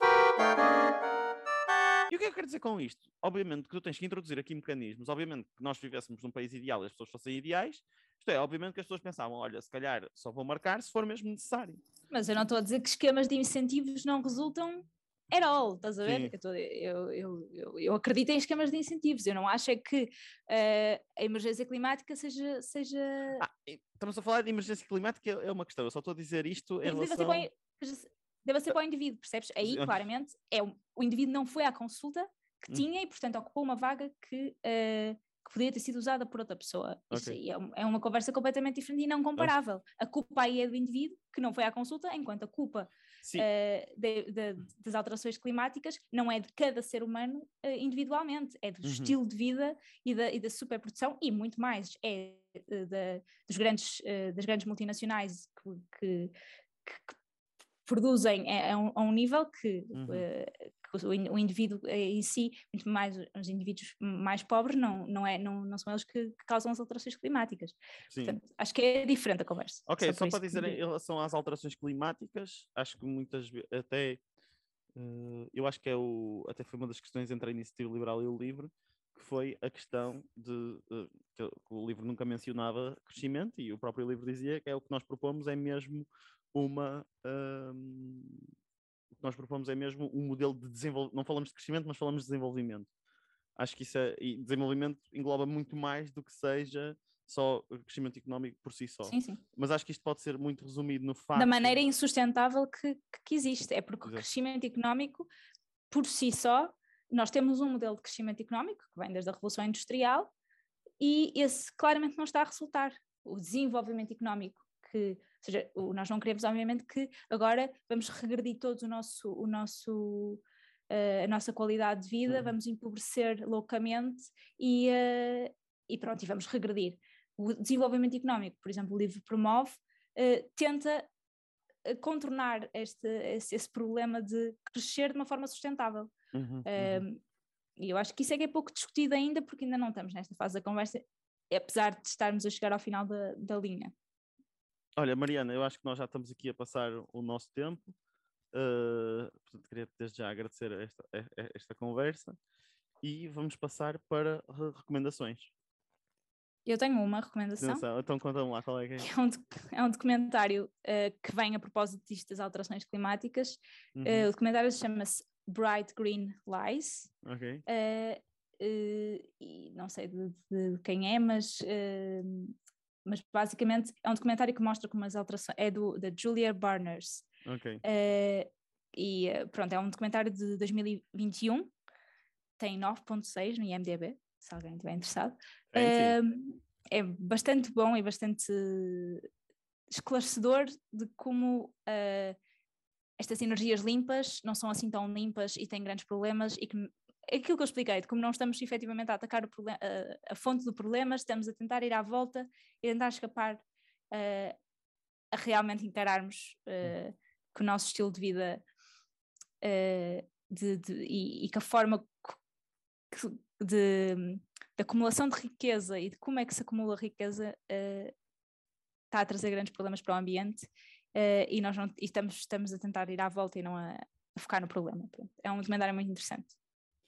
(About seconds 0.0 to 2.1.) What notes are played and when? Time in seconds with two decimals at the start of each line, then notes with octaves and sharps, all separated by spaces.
0.01 F#4 G4 A#4 B4 G5
0.38 A3 D#4 C#5 F5 G5 G6
0.57 A#3 C#4 D4 G#4 D#5 G#5
1.02 A#4 F#5
1.46 D5 E6
1.68 G4 F#5 A5 C#6 G6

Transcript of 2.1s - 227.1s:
E o que é que eu quero dizer com isto? Obviamente que tu tens que introduzir aqui mecanismos, obviamente que nós vivêssemos num país ideal e as pessoas fossem ideais, isto é, obviamente que as pessoas pensavam, olha, se calhar só vou marcar se for mesmo necessário. Mas eu não estou a dizer que esquemas de incentivos não resultam at all, estás a ver? Eu, tô, eu, eu, eu, eu, acredito em esquemas de incentivos, eu não acho é que uh, a emergência climática seja... seja... Ah, estamos a falar de emergência climática, é uma questão, eu só estou a dizer isto em relação deve ser para o indivíduo, percebes? Aí, claramente, é o, o indivíduo não foi à consulta que hum. tinha e, portanto, ocupou uma vaga que, uh, que podia ter sido usada por outra pessoa. Okay. Isso aí é, é, uma conversa completamente diferente e não comparável. A culpa aí é do indivíduo que não foi à consulta, enquanto a culpa uh, de, de, das alterações climáticas não é de cada ser humano uh, individualmente, é do uhum. estilo de vida e da, e da superprodução e muito mais é da, dos grandes, das grandes multinacionais que, que, que produzem a, um, a um, nível que, uhum. uh, que o, o, indivíduo em si, muito mais os indivíduos mais pobres, não, não, é, não, não são eles que, que causam as alterações climáticas. Sim. Portanto, acho que é diferente a conversa. Ok, só, só para dizer que... em relação às alterações climáticas, acho que muitas vezes até uh, eu acho que é o até foi uma das questões entre a iniciativa liberal e o livre que foi a questão de uh, que o livro nunca mencionava crescimento e o próprio livro dizia que é o que nós propomos é mesmo uma. Um, o que nós propomos é mesmo um modelo de desenvolvimento. Não falamos de crescimento, mas falamos de desenvolvimento. Acho que isso é. E desenvolvimento engloba muito mais do que seja só crescimento económico por si só. Sim, sim. Mas acho que isto pode ser muito resumido no facto. Da maneira insustentável que, que existe. É porque Exato. o crescimento económico, por si só, nós temos um modelo de crescimento económico que vem desde a Revolução Industrial e esse claramente não está a resultar. O desenvolvimento económico que, ou seja, nós não queremos obviamente que agora vamos regredir todos o nosso, o nosso uh, a nossa qualidade de vida, uhum. vamos empobrecer loucamente e, uh, e pronto, e vamos regredir. O desenvolvimento económico, por exemplo, o livro promove, uh, tenta contornar este, esse, esse, problema de crescer de uma forma sustentável. Uhum, uhum. E eu acho que isso é que é pouco discutido ainda, porque ainda não estamos nesta fase da conversa, apesar de estarmos a chegar ao final da, da linha. Olha, Mariana, eu acho que nós já estamos aqui a passar o nosso tempo. Uh, portanto, queria desde já agradecer esta, esta conversa e vamos passar para recomendações. Eu tenho uma recomendação. Atenção, então conta-me lá qual é que é. É um, é um documentário uh, que vem a propósito disto das alterações climáticas. Uhum. Uh, o documentário chama-se Bright Green Lies. Ok. e não sei de, de, quem é, mas mas basicamente é um documentário que mostra como as alterações. É do, da Julia Barners. Ok. Uh, e eh, pronto, é um documentário de 2021, tem 9,6 no IMDb, se alguém estiver interessado. É, é bastante bom e bastante esclarecedor de como uh, estas energias limpas não são assim tão limpas e têm grandes problemas e que aquilo que eu expliquei, de como não estamos efetivamente a atacar problema, a, a, fonte do problema, estamos a tentar ir à volta e tentar escapar uh, a realmente encararmos uh, que o nosso estilo de vida uh, de, de, e, e, que a forma que, de, de, acumulação de riqueza e de como é que se acumula riqueza está a trazer grandes problemas para o ambiente e nós não, e estamos, estamos a tentar ir à volta e não a, a focar no problema. É um documentário muito interessante.